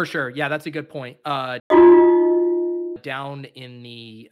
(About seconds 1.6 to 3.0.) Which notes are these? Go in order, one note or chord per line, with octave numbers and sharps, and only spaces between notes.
D#4 F4 F#4 D#5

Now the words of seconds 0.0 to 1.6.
sure. Yeah, that's a good point. Uh,